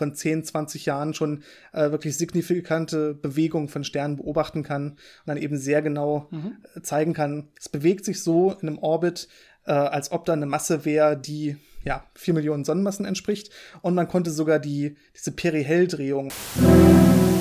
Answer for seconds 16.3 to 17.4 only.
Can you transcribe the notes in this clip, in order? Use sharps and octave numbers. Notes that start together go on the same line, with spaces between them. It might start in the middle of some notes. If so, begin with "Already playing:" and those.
E2 B2 F#3 C4 E4